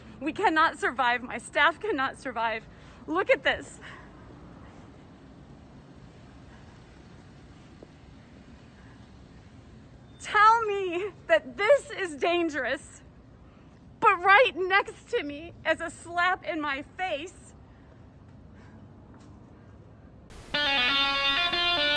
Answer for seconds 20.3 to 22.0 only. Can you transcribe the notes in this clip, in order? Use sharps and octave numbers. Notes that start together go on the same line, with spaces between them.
D4
C#4
B3
C#4
F4
F4
D4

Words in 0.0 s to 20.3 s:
We cannot survive. My staff cannot survive. Look at this. Me that this is dangerous, but right next to me, as a slap in my face,